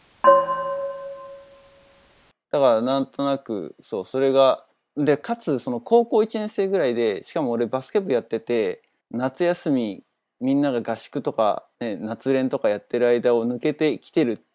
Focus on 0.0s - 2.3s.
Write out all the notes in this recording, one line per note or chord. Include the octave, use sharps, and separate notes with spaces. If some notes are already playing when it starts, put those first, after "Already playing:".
C#5 C6